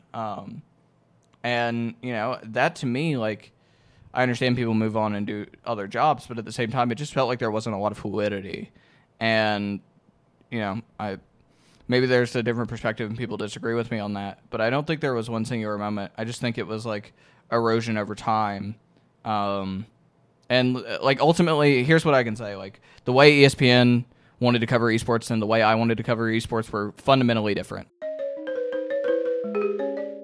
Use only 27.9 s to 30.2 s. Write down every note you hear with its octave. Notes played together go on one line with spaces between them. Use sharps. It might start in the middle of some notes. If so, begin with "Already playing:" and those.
Already playing: F4
C#4 D#5
C#5
D#4
C5
B4
D#4 C5
C#5
B4
E4 C5
B4
G#3
G#4
G4
C#4 C#5
D5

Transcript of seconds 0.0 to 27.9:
Um, and you know that to me, like, I understand people move on and do other jobs, but at the same time, it just felt like there wasn't a lot of fluidity and you know, I maybe there's a different perspective and people disagree with me on that, but I don't think there was one singular moment. I just think it was like erosion over time. Um, and like ultimately, here's what I can say: like the way ESPN wanted to cover esports and the way I wanted to cover esports were fundamentally different,